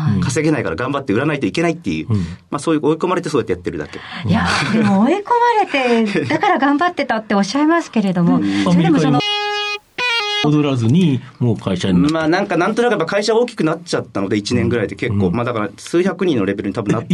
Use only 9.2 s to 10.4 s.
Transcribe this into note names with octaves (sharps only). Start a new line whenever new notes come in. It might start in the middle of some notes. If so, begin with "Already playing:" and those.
Already playing: G#4
B4
A#4
G#4